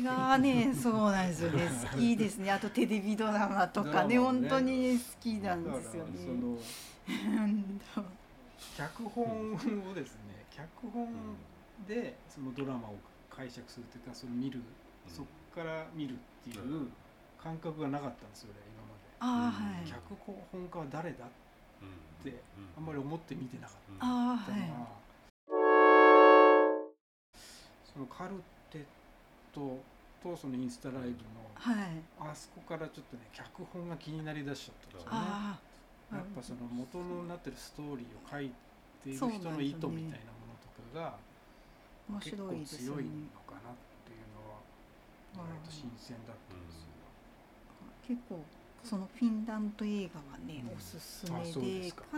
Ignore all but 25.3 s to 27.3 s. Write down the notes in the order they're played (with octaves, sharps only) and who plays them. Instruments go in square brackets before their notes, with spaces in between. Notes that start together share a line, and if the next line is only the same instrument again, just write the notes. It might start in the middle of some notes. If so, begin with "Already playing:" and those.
[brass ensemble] D#4 F#4 A4 C5 C#5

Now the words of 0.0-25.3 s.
映画はねそうなんですよね。好きですね。あとテレビドラマとかねね。本当に好きなんですよね。脚本をですね脚本でそのドラマを解釈するというかその見る、うん、そこから見るっていう感覚がなかったんですよね今まで、はい、脚本家は誰だってあんまり思って見てなかった。のが、はい、